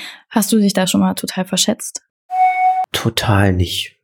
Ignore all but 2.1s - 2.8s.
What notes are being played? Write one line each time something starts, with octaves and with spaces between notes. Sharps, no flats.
F#5